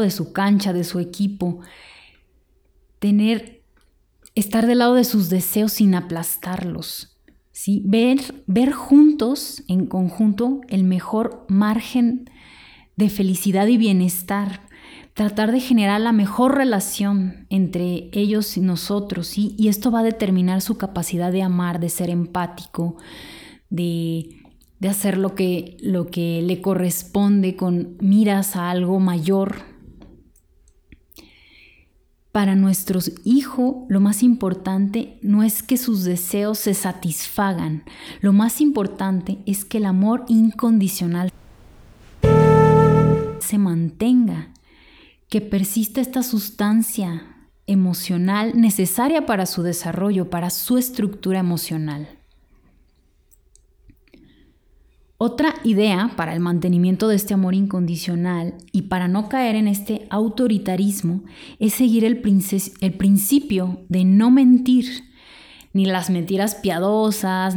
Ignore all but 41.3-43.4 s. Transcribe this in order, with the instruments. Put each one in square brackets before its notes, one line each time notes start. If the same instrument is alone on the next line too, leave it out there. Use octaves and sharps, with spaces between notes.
[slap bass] D#1 [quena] A4